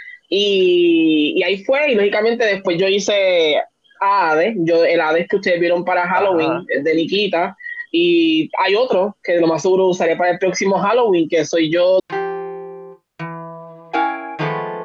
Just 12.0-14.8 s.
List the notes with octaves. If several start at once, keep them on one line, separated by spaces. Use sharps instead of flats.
F3 G4
E3
C#4 E4 A#4 F5 G5 G#5
D#3 F3 G#3 A3 B3 B4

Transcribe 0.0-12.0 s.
Y, y ahí fue, y lógicamente después yo hice a Hades, yo, el Hades que ustedes vieron para Halloween, Ajá. de Nikita, y hay otro que lo más seguro usaré para el próximo Halloween, que soy yo